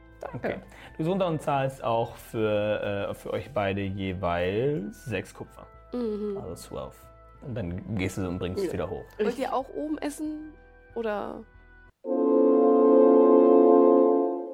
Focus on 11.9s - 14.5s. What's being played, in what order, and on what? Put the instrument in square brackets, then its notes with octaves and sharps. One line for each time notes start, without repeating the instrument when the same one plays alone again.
[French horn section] B3 C#4 E4 F4 A4 C5